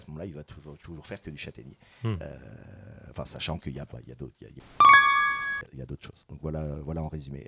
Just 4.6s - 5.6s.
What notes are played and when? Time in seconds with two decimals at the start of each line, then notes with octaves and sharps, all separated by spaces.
4.80 D6
4.85 C#6
4.89 C#7
4.93 G#6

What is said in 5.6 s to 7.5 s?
D'autres choses. Donc voilà, voilà en résumé.